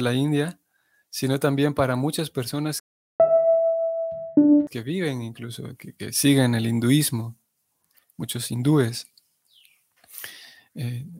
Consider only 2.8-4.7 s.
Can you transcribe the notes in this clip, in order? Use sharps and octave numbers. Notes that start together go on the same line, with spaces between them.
E5
D4